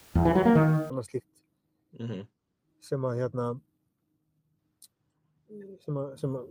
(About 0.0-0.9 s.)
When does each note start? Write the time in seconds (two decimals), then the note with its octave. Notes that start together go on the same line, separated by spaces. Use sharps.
0.15 E2
0.25 E3
0.35 F#3
0.45 A#3
0.55 D#3